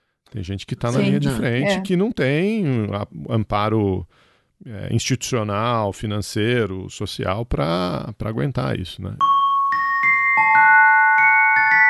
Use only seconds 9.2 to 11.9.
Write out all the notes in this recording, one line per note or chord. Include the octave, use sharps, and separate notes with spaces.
C#6
A#6
C7
A5
F#6
C#7
A6
B6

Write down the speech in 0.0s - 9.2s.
Tem gente que está na linha de frente é. que não tem amparo é, institucional, financeiro, social para aguentar isso, né?